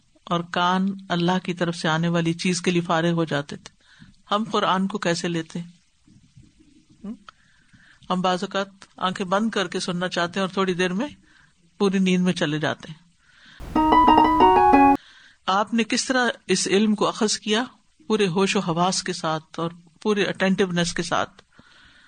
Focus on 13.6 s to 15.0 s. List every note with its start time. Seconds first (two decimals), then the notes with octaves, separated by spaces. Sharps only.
13.75 D#4 A#5
13.92 B5
14.07 D#4 A#5
14.17 A#5
14.24 B5
14.40 F#4 A#5
14.56 G#5
14.73 C#4 G#5